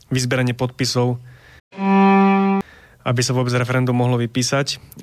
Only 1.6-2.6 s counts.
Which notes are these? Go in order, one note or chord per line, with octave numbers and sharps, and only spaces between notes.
G3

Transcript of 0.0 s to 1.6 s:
vyzberanie podpisov